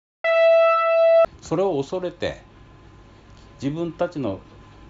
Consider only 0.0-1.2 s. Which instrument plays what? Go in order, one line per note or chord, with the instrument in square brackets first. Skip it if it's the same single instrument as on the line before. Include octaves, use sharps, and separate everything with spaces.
[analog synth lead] E5